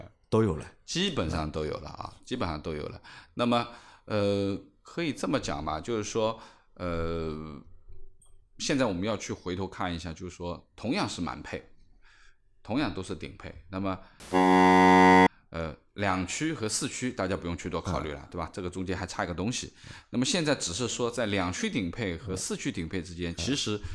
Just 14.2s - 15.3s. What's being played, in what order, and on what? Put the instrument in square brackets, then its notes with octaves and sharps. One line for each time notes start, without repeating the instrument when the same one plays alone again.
[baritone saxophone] F#2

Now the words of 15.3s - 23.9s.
呃，两驱和四驱大家不用去多考虑了，对吧？这个中间还差一个东西。那么现在只是说，在两驱顶配和四驱顶配之间，其实